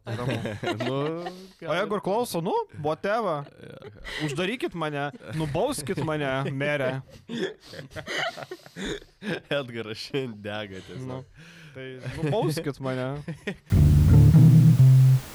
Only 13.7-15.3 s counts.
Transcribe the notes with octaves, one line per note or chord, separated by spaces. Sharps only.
F#1 D2
D#2 A2 D3
B2 D#3 E3
C3